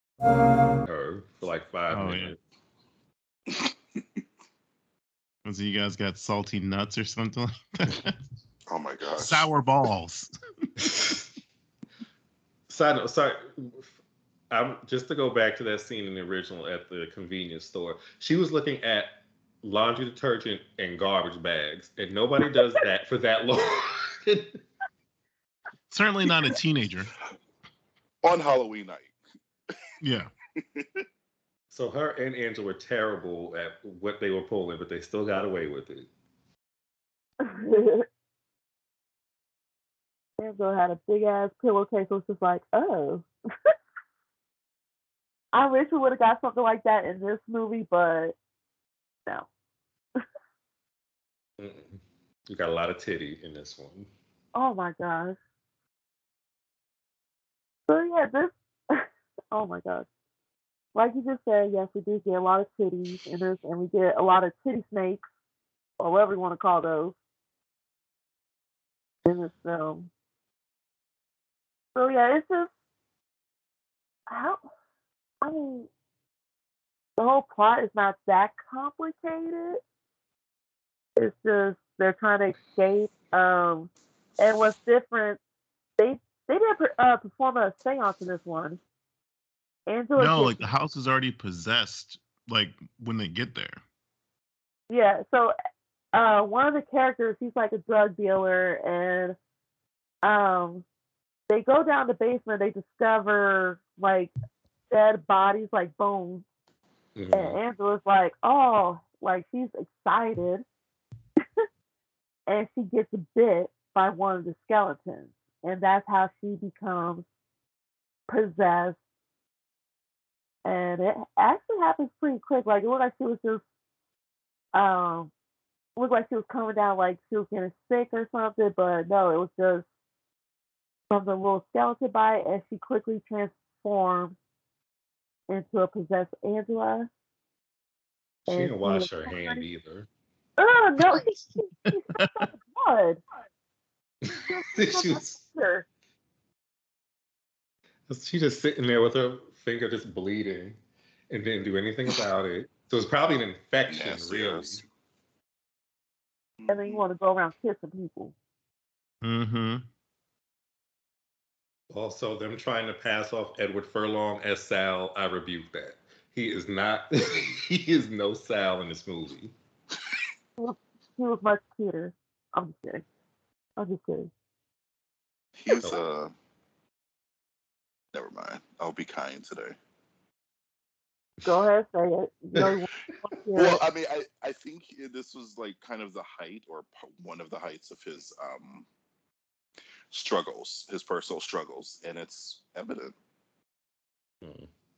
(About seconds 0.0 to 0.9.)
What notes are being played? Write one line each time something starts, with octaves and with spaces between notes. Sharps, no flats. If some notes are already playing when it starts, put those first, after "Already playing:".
C2 C#3 A#3 F5